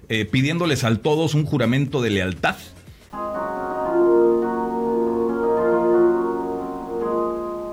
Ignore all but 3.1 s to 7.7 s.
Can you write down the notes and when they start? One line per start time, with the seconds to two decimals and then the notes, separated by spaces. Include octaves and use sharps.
3.13 G#3 C4 G#4
3.34 C#3 F#3 F#4
3.56 C4 C#4
3.70 D#4
3.77 C#3
3.85 F3 F4
3.99 A#3
4.21 D#3
4.42 F#3 C#4 F#4
4.64 A#3
4.86 F3
5.06 F#2
5.28 A#3 C#4
5.43 D#4
5.50 F#2
5.57 F3 F4
5.71 F#2 F3 F4
5.93 F#2 F#3 F#4
6.15 F#2
6.36 F#2
6.59 C4
6.80 A#2
7.00 F3 G#3 G#4